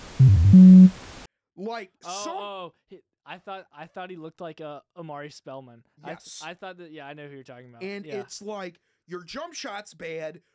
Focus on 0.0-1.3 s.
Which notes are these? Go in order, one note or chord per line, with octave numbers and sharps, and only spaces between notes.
C3
G2
E2
G2
F#3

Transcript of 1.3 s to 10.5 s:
Like Oh, some oh, oh, he, I thought I thought he looked like a Omari Spellman. I Yes. I, thought that. Yeah, I know who you're talking about. and yeah. it's like your jump shot's bad.